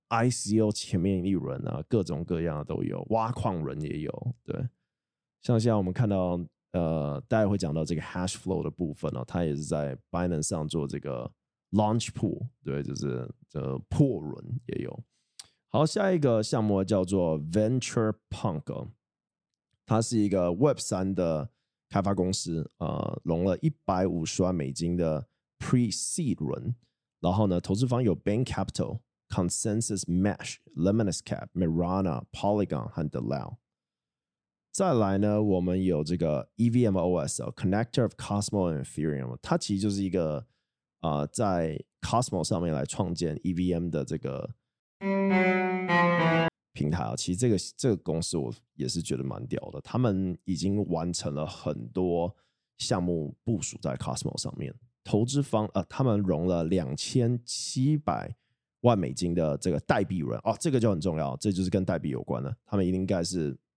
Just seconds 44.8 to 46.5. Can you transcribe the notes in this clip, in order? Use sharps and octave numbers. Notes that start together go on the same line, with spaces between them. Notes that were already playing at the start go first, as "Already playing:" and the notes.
G3
F#3
F3
E3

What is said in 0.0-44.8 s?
ICO 前面一轮啊，各种各样的都有，挖矿人也有。对，像现在我们看到 呃，大家会讲到这个 hash flow 的部分哦，它也是在 Binance 上做这个 launch pool，对，就是这破轮也有。好，下一个项目叫做 Venture Punk，它是一个 Web 三的 开发公司，呃，融了一百五十万美金的 Pre-Seed 轮，然后呢，投资方有 Bain Capital、Consensus Mesh、Lemonis Cap、Mirana、Polygon 和 Delao。再来呢，我们有这个 EVM OS Connector of Cosmo and Ethereum，它其实就是一个 啊、呃，在 Cosmo 上面来创建 EVM 的这个